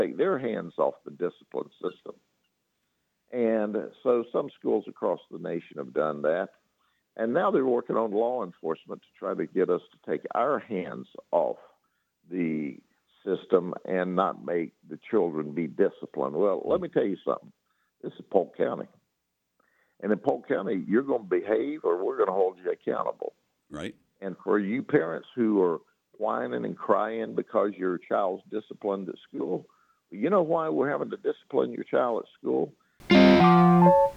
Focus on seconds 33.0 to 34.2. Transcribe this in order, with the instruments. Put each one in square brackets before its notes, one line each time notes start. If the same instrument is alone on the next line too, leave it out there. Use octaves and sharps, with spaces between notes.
[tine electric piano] G3 C4 [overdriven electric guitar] F4 D#5
[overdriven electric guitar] F3 [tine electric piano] F#5 D6
[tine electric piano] C#5 A5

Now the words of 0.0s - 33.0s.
take their hands off the discipline system. And so some schools across the nation have done that. And now they're working on law enforcement to try to get us to take our hands off the system and not make the children be disciplined. Well, let me tell you something. This is Polk County. And in Polk County, you're going to behave or we're going to hold you accountable. Right. And for you parents who are whining and crying because your child's disciplined at school, you know why we're having to discipline your child at school?